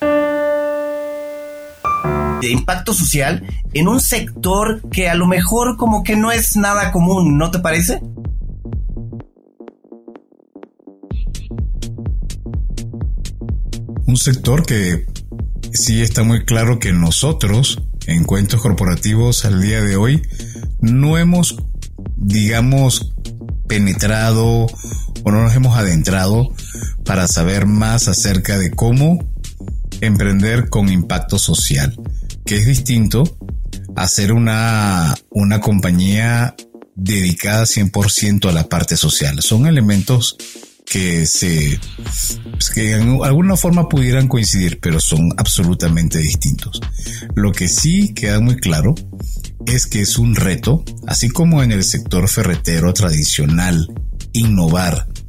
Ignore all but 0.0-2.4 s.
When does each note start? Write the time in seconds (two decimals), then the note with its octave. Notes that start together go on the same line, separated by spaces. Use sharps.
0.02 D4
1.85 D6
2.04 D2